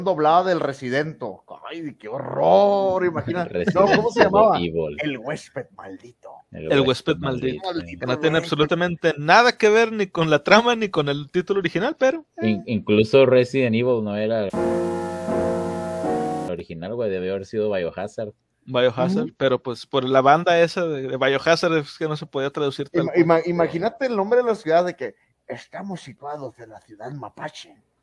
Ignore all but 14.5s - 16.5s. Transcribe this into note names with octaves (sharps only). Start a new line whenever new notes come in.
F#2 F3 A#3 F4 C5
F#2 F3 A#3 F4 C5
D#3 A#3 C#4 F#4